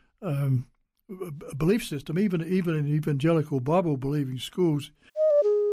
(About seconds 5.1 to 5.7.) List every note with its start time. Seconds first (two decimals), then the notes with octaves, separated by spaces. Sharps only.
5.17 D#5
5.30 D5
5.43 G#4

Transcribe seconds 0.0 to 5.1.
um, belief system, even even in evangelical Bible believing schools,